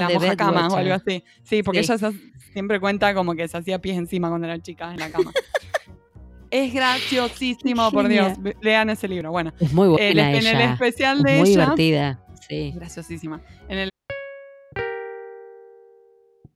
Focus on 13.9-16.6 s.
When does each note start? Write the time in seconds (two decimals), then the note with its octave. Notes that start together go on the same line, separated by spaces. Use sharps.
14.10 C#5
14.76 G4 A#4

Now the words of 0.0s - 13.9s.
la moja cama o algo así. Sí, porque Sí. ella se- siempre cuenta como que se hacía pies encima cuando era chica en la cama. es graciosísimo, por Dios. Lean ese libro. Bueno, Es muy buena el- en el especial Es de muy ella. divertida. Sí. Graciosísima. En el